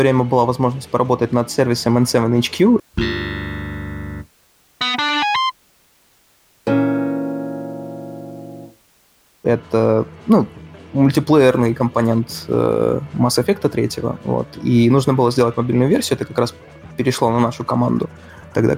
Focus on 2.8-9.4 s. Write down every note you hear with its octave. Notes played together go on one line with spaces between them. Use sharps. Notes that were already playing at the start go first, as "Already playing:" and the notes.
D2 G2 F4
B3
D4
G#5
C6
A#2 E3 C#4